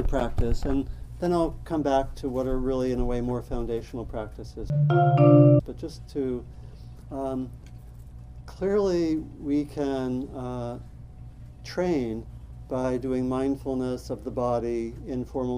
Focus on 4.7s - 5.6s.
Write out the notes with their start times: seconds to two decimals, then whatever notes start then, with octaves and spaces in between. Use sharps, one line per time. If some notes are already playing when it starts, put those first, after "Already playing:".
Already playing: D3
4.90 C3 F4 F5
5.18 C3 D4 D5